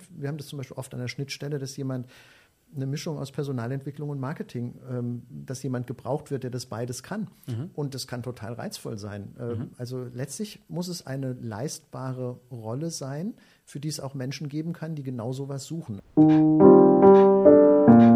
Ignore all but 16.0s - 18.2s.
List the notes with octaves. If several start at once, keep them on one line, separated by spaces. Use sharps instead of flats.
D#3
G3 C4 F4
G3
D4 A4
A#2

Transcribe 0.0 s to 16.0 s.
Wir haben das zum Beispiel oft an der Schnittstelle, dass jemand eine Mischung aus Personalentwicklung und Marketing, ähm, dass jemand gebraucht wird, der das beides kann. Mhm. Und das kann total reizvoll sein. Ähm, mhm. Also letztlich muss es eine leistbare Rolle sein, für die es auch Menschen geben kann, die genau sowas suchen.